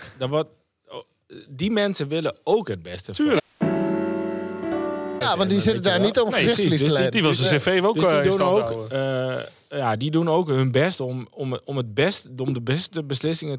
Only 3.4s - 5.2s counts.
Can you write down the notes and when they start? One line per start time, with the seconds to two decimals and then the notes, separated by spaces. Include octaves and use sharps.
3.61 G2 F#3 A3 C#4 E4
4.63 E4
4.71 D4 F#4